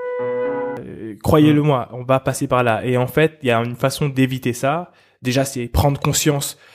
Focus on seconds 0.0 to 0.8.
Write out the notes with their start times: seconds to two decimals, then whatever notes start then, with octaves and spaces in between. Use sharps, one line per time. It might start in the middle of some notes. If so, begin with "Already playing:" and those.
Already playing: B4
0.19 B2
0.45 C#3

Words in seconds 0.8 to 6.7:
Euh, croyez-le moi, on va passer par là. Et en fait, il y a une façon d'éviter ça. Déjà, c'est prendre conscience